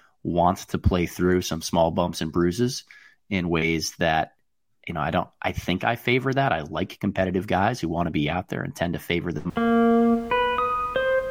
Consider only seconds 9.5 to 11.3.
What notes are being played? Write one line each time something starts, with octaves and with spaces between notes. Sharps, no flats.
A#3
B4
D#6
C5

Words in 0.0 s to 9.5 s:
want to play through some small bumps and bruises in ways that you know I don't I think I favor that. I like competitive guys who want to be out there and tend to favor them